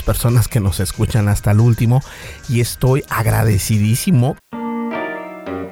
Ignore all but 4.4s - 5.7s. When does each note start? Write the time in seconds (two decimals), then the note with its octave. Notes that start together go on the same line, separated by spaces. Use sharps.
4.53 A#3 D4
4.91 F#3 D#4 E4 G4 A#4 D5
5.16 F5 E6
5.46 F#2 G3